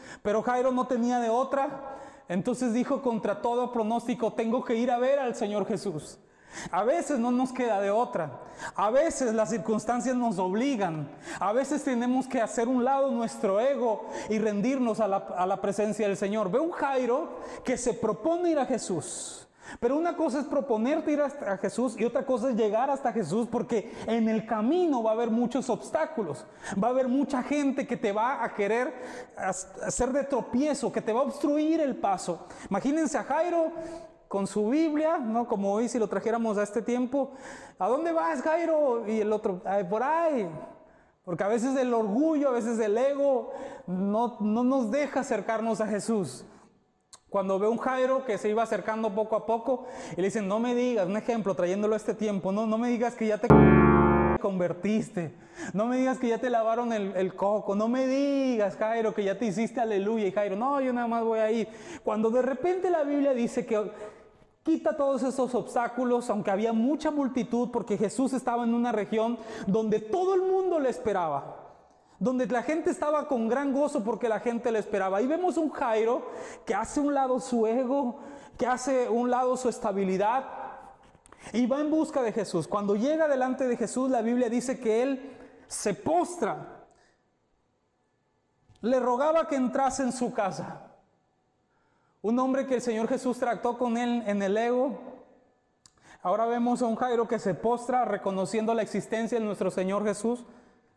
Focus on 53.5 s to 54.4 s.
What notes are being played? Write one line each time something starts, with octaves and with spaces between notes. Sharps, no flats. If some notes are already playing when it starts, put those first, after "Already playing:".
Already playing: D2 C#3 F3 A3 F4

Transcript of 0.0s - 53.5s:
Pero Jairo no tenía de otra. Entonces dijo contra todo pronóstico, tengo que ir a ver al Señor Jesús. A veces no nos queda de otra. A veces las circunstancias nos obligan. A veces tenemos que hacer un lado nuestro ego y rendirnos a la, a la presencia del Señor. Ve un Jairo que se propone ir a Jesús. Pero una cosa es proponerte ir a Jesús y otra cosa es llegar hasta Jesús porque en el camino va a haber muchos obstáculos. Va a haber mucha gente que te va a querer hacer de tropiezo, que te va a obstruir el paso. Imagínense a Jairo con su Biblia, ¿no? Como hoy si lo trajéramos a este tiempo. ¿A dónde vas, Jairo? Y el otro, por ahí. Porque a veces el orgullo, a veces el ego no, no nos deja acercarnos a Jesús. Cuando ve un Jairo que se iba acercando poco a poco y le dicen, no me digas, un ejemplo, trayéndolo a este tiempo, no, no me digas que ya te